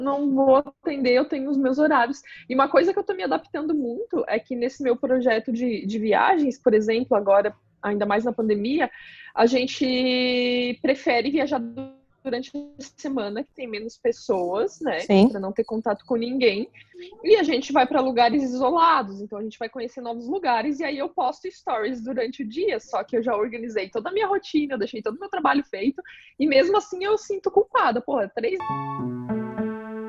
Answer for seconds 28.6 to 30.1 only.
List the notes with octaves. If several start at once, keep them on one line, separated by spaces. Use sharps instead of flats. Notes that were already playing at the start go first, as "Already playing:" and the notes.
Already playing: A5 C#6
C#3
B2
A3
A3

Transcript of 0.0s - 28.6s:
não vou atender, eu tenho os meus horários. E uma coisa que eu tô me adaptando muito é que nesse meu projeto de, de viagens, por exemplo, agora, ainda mais na pandemia, a gente prefere viajar durante a semana que tem menos pessoas, né? Para não ter contato com ninguém. E a gente vai para lugares isolados, então a gente vai conhecer novos lugares e aí eu posto stories durante o dia, só que eu já organizei toda a minha rotina, eu deixei todo o meu trabalho feito e mesmo assim eu sinto culpada. Porra, três